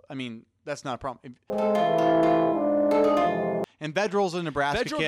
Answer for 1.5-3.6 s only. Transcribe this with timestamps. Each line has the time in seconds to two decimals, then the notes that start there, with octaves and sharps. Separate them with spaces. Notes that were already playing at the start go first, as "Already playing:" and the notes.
Already playing: G#3 C4
1.58 A4
1.75 C3 E3 A3 E4 F4
1.98 F4
2.23 F4
2.47 G#2 G#3 D4
2.91 A4
3.04 G#4
3.17 F2 C3 E3 G#3 F4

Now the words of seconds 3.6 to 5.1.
And Vedral's a Nebraska Federal kid.